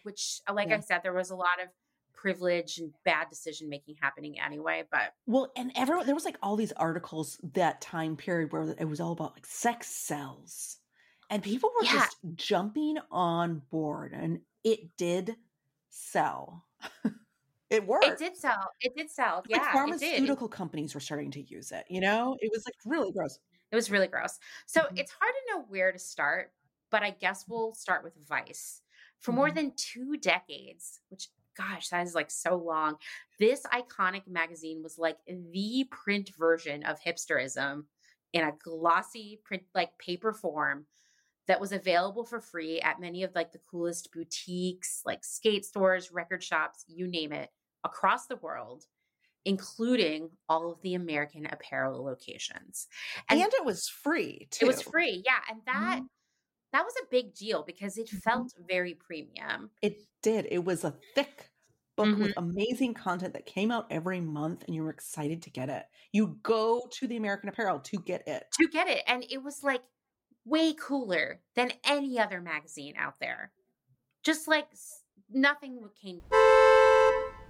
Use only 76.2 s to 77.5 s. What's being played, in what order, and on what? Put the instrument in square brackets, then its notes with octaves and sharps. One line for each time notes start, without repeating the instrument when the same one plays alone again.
[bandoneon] A4 C5 B5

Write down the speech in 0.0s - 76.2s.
which, like Yeah. I said, there was a lot of privilege and bad decision making happening anyway. But Well, and everyone there was like all these articles that time period where it was all about like sex sells. And people were Yeah. just jumping on board and it did sell. it worked. it did sell. It did sell. Like Yeah, pharmaceutical companies were starting to use it, you know? It was like really gross. It was really gross. So Mhm. it's hard to know where to start, but I guess we'll start with Vice. For more Mhm. than two decades, which, gosh, that is like so long, this iconic magazine was like the print version of hipsterism in a glossy print, like paper form that was available for free at many of like the coolest boutiques, like skate stores, record shops, you name it, across the world, including all of the American apparel locations. And, And- it was free too. It was free, yeah, and that Mhm. That was a big deal because it Mhm. felt very premium. It did. It was a thick book Mhm. with amazing content that came out every month and you were excited to get it. You go to the American Apparel to get it. To get it, and it was like way cooler than any other magazine out there. Just like nothing came